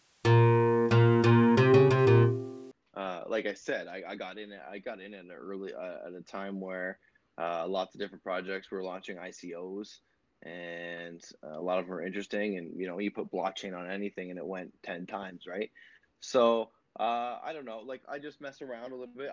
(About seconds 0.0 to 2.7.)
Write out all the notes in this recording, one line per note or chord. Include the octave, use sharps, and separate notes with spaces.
A#2
A#2
A#2
C3
C#3
C3
A#2